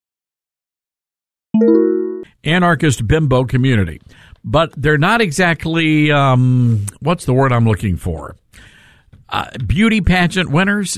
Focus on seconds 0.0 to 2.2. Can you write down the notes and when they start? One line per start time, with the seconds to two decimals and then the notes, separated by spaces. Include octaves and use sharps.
1.54 A3
1.61 A#4
1.68 E4
1.75 F#4